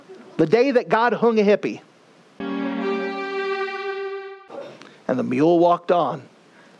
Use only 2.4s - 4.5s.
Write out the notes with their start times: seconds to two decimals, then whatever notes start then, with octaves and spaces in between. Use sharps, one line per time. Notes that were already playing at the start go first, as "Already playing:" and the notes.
Already playing: G3 A#3 C#4
2.81 G4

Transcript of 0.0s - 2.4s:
the day that God hung a hippie.